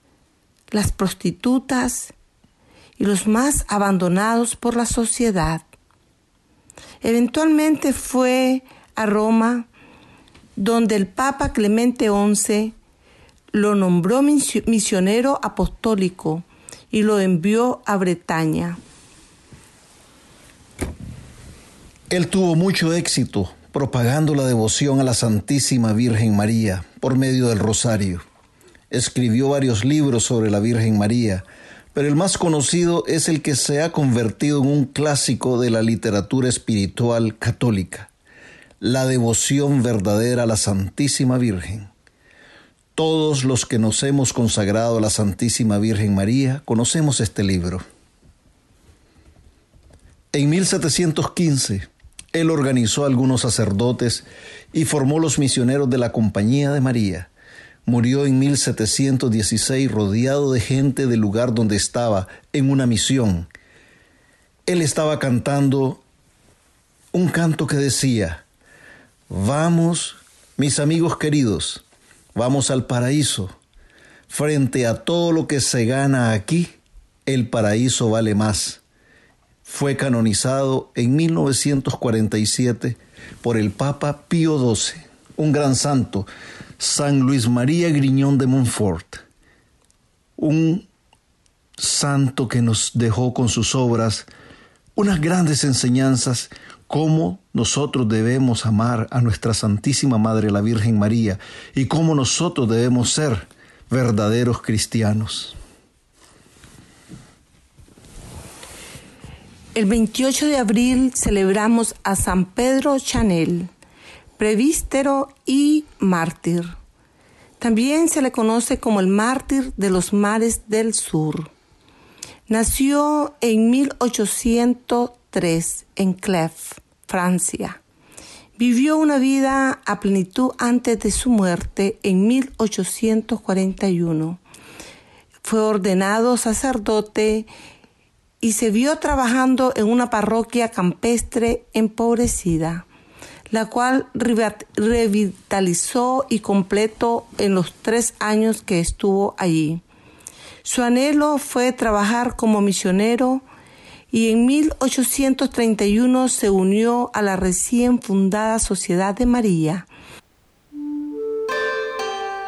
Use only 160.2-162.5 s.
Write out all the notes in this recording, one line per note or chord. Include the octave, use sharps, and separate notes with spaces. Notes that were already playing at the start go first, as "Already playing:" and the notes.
D4
A4
C5 D5
G4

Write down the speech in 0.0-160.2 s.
las prostitutas y los más abandonados por la sociedad. Eventualmente fue a Roma, donde el Papa Clemente XI lo nombró misionero apostólico y lo envió a Bretaña. Él tuvo mucho éxito propagando la devoción a la Santísima Virgen María por medio del rosario. Escribió varios libros sobre la Virgen María, pero el más conocido es el que se ha convertido en un clásico de la literatura espiritual católica la devoción verdadera a la Santísima Virgen. Todos los que nos hemos consagrado a la Santísima Virgen María conocemos este libro. En 1715, él organizó algunos sacerdotes y formó los misioneros de la Compañía de María. Murió en 1716 rodeado de gente del lugar donde estaba en una misión. Él estaba cantando un canto que decía, vamos, mis amigos queridos, vamos al paraíso. Frente a todo lo que se gana aquí, el paraíso vale más fue canonizado en 1947 por el Papa Pío XII, un gran santo, San Luis María Griñón de Montfort, un santo que nos dejó con sus obras unas grandes enseñanzas cómo nosotros debemos amar a nuestra Santísima Madre la Virgen María y cómo nosotros debemos ser verdaderos cristianos. El 28 de abril celebramos a San Pedro Chanel, prevístero y mártir. También se le conoce como el mártir de los mares del sur. Nació en 1803 en Clef, Francia. Vivió una vida a plenitud antes de su muerte en 1841. Fue ordenado sacerdote y se vio trabajando en una parroquia campestre empobrecida, la cual revitalizó y completó en los tres años que estuvo allí. Su anhelo fue trabajar como misionero y en 1831 se unió a la recién fundada Sociedad de María,